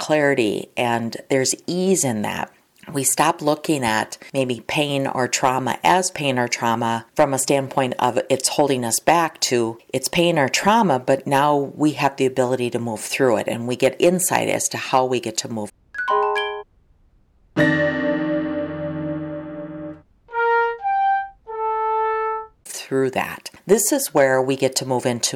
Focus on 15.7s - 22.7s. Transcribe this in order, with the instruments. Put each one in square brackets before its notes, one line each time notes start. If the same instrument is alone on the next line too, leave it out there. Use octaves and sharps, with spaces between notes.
[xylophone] F#6 G#6
G#4 D#5 G5 B5 C6
A5
G#6 D7 G7
[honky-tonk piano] F2 D#3 D4 A6 A#6
[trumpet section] A#4
G5
A4